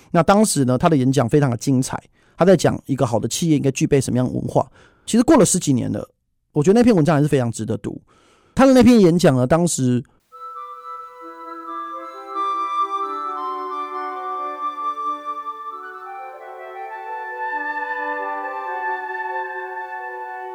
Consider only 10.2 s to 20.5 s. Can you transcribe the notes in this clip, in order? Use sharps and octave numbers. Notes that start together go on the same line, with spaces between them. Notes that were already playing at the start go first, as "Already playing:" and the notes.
B4 E6
B4 D6
B4 E6
B4 E6
E4
E4
E4 D6
C5
E6
G4
E4 D6
E4
G4
D4 E6
F#4
C6
D4
D4 D6
F#4 C6
C5 D6
D4
D4
A4
D4
A4
A4
F#4 E6
F#6
A4 E6
G5
C5
D5
F#4 E5
A4 E5
G5
F#4 A5
B4
B4
D4
B4
D4
G4
C5 A5
F#4
F#4
F#4
C5
F#4
F#4 A5
B4 A5
F#4 A5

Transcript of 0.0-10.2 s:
那当时呢，他的演讲非常的精彩，他在讲一个好的企业应该具备什么样的文化。其实过了十几年了。我觉得那篇文章还是非常值得读。他的那篇演讲呢，当时